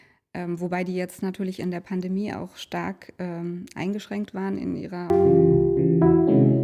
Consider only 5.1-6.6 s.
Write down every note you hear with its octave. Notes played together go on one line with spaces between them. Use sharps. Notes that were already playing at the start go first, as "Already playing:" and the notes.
Already playing: F#2 F4 G4
C#3 E3
C#2
C#3 E3
E2 E4 F#4
C3 D#3 G#3 C#4